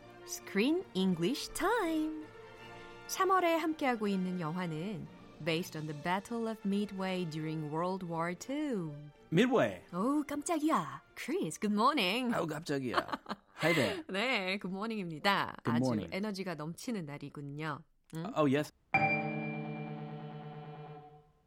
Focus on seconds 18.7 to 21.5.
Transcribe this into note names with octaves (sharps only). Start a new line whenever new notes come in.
D3 D#3 A3 D4 D#4 G5 D7